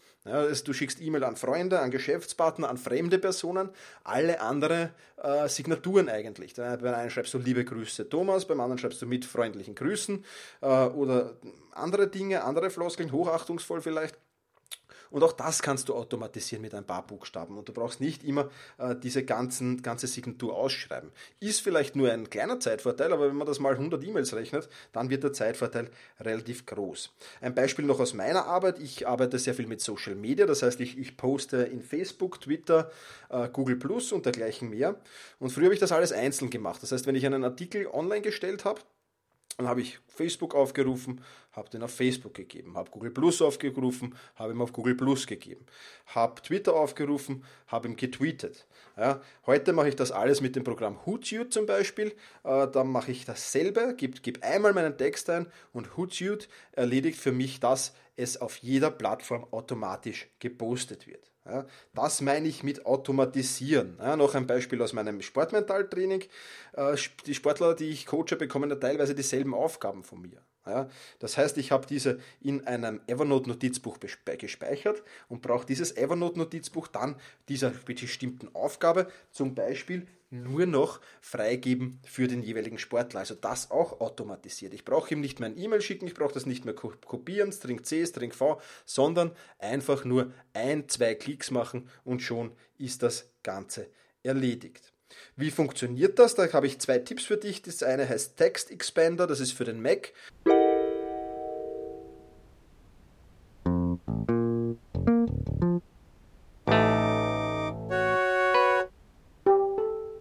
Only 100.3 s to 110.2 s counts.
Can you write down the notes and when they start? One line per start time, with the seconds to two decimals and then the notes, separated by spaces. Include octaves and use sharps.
100.46 E4 G4 A4 A#4 D#5 F#5
103.66 F2
104.08 A1
104.29 A#2
104.95 F1
105.07 A#3
105.27 D1
105.47 D1
105.62 F3
106.67 A1 A3 D#4 D6
107.90 F#4 C#5
108.54 B4
109.46 G4
109.78 A4